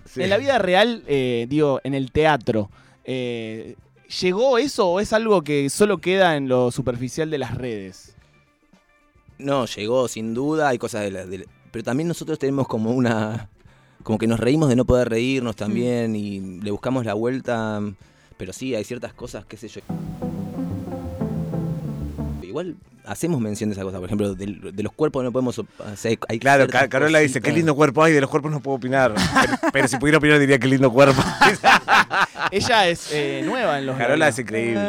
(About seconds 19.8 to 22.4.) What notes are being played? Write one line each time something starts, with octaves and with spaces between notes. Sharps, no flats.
G2 E3 B3
G1
G2 E3 B3
G2
F3 C4
G2
F3 C4
E2
C3 E3 A3 C4
E2
C3 E3 A3 C4
D2
D3 A3
D2
D3 A3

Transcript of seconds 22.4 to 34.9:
Igual hacemos mención de esas cosas. Por ejemplo, del- de, los cuerpos no podemos. Hay Claro, ciertas Ca- Carola dice, qué lindo cuerpo hay, de los cuerpos no puedo opinar. pero, pero si pudiera opinar diría qué lindo cuerpo. Ella es eh, nueva en los Carola es Bla. increíble.